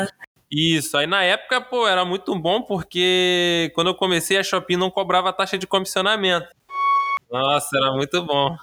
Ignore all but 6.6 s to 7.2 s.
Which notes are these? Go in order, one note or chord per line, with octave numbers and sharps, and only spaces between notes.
C#6